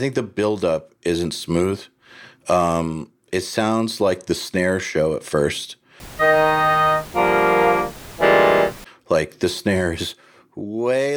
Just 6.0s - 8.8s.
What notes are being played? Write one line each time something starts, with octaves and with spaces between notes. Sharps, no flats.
D#3 D#5
D3 F3 G3 A#3
A#2 D3 E3 G3 G#3 F4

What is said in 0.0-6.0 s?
think the build up isn't smooth. Um, it sounds like the snare show at first.